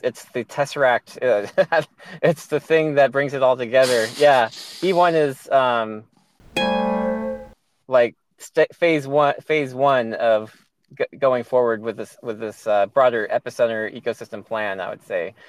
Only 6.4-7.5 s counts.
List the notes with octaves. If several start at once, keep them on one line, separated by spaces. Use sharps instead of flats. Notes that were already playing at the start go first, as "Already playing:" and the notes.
G3 A3 C5 G#5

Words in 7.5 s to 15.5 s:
like st- phase one. Phase one of g- going forward with this with this uh, broader epicenter ecosystem plan. I would say.